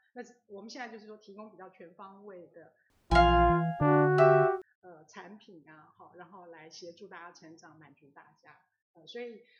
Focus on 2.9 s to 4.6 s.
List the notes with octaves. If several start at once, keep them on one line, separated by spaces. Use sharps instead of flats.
A#1 E3 F4 F5 G#5
E3
D3 D4 F#4
G4 E5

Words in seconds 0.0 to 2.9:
那我们现在就是说提供比较全方位的